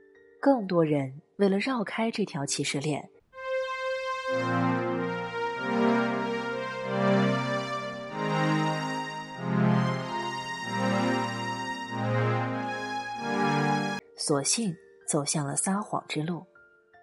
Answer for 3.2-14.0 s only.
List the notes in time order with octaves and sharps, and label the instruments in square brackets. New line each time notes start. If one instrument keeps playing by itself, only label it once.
[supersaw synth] C5
A#2 F3 C4
A#4
A#4
C3 G3 A#3 A#4
A#4
C5
C3 G3 A#3 D5
D#3 G#3 C4 A#5
C3 F3 G#3
C6
A#5
A#2 G3 C4
A#2 G#3 C4
G#5
D3 G3 A#3 G#5